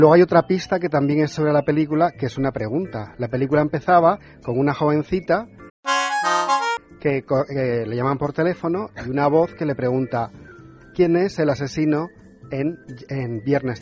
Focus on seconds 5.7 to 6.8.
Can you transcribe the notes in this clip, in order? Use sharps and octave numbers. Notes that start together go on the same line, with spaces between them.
C#4 F#5 C6
G#5
F3 D#4
C#4 G#5 C6
A#4